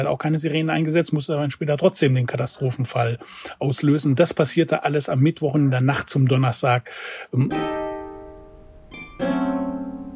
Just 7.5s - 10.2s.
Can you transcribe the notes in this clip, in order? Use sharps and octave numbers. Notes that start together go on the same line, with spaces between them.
D#4 G4 A4 D#5
C6 D6
F#3 A3 C4 C#4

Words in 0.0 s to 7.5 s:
hat auch keine Sirenen eingesetzt, musste dann später trotzdem den Katastrophenfall auslösen. Das passierte alles am Mittwoch in der Nacht zum Donnerstag. Ähm,